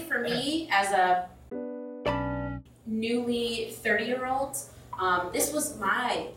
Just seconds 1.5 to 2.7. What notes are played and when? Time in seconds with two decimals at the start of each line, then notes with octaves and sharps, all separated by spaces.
1.51 B3 D4
2.06 B1 C#4 D5 A5 B5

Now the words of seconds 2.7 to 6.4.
newly 30 year old, um, this was my